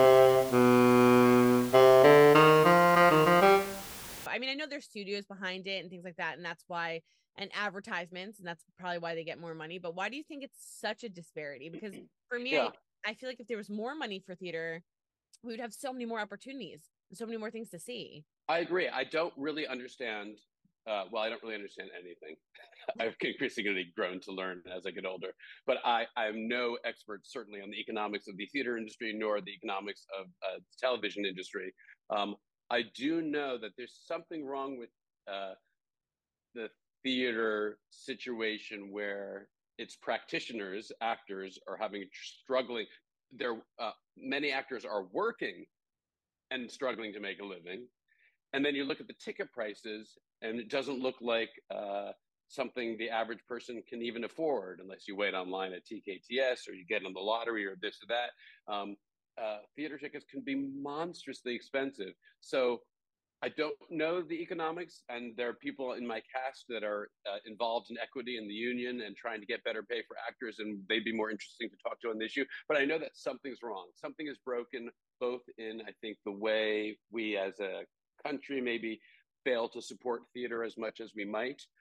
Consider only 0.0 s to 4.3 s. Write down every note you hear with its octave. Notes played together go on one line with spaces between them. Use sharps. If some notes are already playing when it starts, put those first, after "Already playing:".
Already playing: C3
B2
C3
D3
D#3
F3
F3
D#3
F3
G3